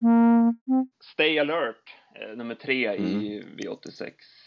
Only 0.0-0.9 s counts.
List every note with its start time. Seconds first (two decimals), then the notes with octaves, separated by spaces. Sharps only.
0.02 A#3
0.68 C4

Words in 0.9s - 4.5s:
Stay alert, eh, nummer tre i V86